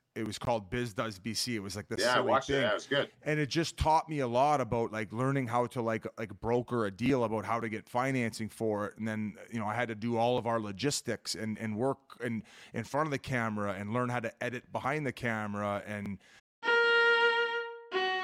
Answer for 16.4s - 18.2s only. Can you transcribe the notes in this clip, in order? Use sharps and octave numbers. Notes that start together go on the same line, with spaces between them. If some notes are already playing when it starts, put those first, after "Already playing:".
A#4
F#4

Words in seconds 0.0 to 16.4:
It was called Biz Does BC. It was like this yeah, I watched thing. it. Was good, and it just taught me a lot about like learning how to like like broker a deal about how to get financing for it. And then you know I had to do all of our logistics and and work in in front of the camera and learn how to edit behind the camera and